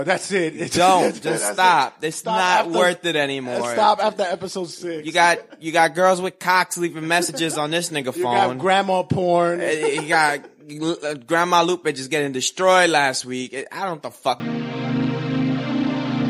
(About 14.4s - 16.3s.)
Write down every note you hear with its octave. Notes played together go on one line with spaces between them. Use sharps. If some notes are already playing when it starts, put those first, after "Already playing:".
Already playing: C3 D#3 A#3
C4
D4